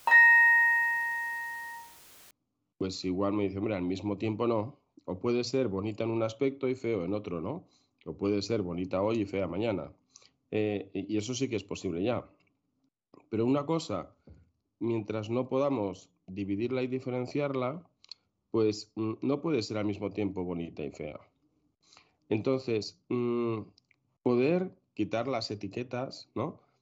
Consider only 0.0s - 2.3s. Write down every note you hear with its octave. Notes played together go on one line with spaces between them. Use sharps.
A#5 A#6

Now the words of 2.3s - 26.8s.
pues igual me dice, hombre, al mismo tiempo no. O puede ser bonita en un aspecto y feo en otro, ¿no? O puede ser bonita hoy y fea mañana. Eh, y eso sí que es posible ya. Pero una cosa, mientras no podamos dividirla y diferenciarla, pues mm, no puede ser al mismo tiempo bonita y fea. Entonces, mm, poder quitar las etiquetas, ¿no?